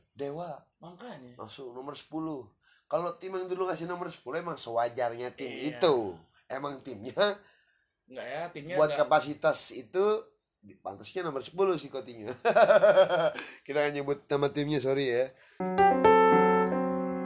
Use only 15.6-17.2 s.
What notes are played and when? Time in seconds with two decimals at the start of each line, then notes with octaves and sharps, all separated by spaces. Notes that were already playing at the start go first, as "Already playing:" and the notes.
Already playing: F#3
15.78 G4
15.91 C4
16.04 A4
16.32 F#3
16.72 C4